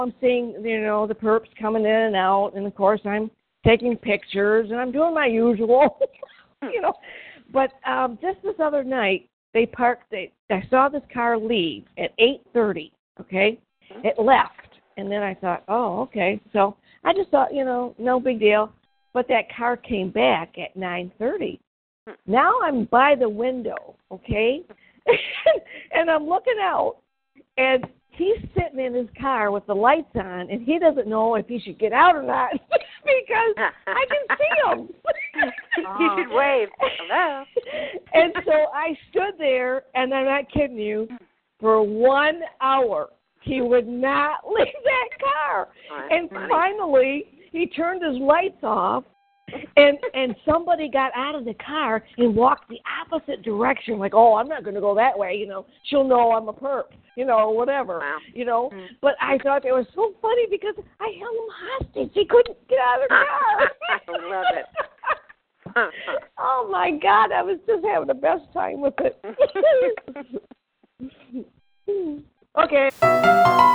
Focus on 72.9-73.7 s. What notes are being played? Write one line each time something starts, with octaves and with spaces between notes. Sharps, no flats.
B2 E5
G3 F5
B2 C6
B5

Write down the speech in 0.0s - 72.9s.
I'm seeing, you know, the perps coming in and out and of course I'm taking pictures and I'm doing my usual you know. But um just this other night they parked they I saw this car leave at eight thirty, okay? Mm-hmm. It left and then I thought, Oh, okay. So I just thought, you know, no big deal. But that car came back at nine thirty. Now I'm by the window, okay? and I'm looking out and he's sitting in his car with the lights on and he doesn't know if he should get out or not because I can see him. you should wave hello and so I stood there, and I'm not kidding you, for one hour. He would not leave that car. Oh, and funny. finally, he turned his lights off, and and somebody got out of the car and walked the opposite direction. Like, oh, I'm not going to go that way. You know, she'll know I'm a perp. You know, whatever. Wow. You know. Mm. But I thought it was so funny because I held him hostage. He couldn't get out of the car. I love it oh my God, I was just having the best time with it. okay,